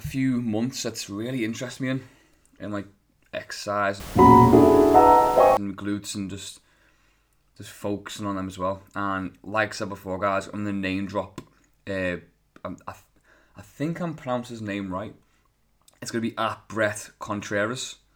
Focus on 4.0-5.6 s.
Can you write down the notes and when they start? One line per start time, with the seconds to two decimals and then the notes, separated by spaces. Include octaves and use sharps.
4.16 E1 A#1 C#4 F#4 A#5 B5
4.53 D4 E4 F#4 G#4 A4
4.94 B4 D#5 F#5 A5 A#5 E6
5.36 C5 C#5 D#5 G5 G#5 C#6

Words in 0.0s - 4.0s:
few months that's really interested me in, in like exercise